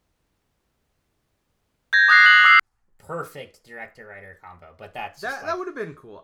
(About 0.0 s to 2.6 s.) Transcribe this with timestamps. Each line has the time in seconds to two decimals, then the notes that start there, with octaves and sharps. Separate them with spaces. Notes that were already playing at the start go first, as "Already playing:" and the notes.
1.93 G6 G#6 A#6
2.08 D6 D#6 F#6 A#6 C7
2.25 F#6 F#7
2.44 D6 E6 C7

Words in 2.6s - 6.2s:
perfect director writer combo. But that's That, just, that would have been cool.